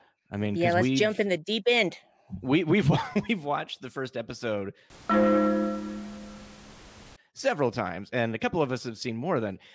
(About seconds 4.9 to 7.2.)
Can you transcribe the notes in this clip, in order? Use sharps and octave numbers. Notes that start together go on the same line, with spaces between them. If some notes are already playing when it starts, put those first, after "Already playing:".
G#3 D#4 F4 C5